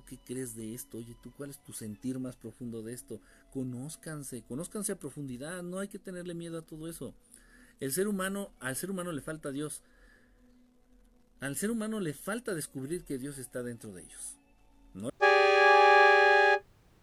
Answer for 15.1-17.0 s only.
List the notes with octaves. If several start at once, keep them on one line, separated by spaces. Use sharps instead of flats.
G4 G#4 D5 G#5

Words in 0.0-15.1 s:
qué crees de esto? Oye, ¿tú cuál es tu sentir más profundo de esto? Conózcanse, conózcanse a profundidad, no hay que tenerle miedo a todo eso. El ser humano, al ser humano le falta Dios. Al ser humano le falta descubrir que Dios está dentro de ellos. No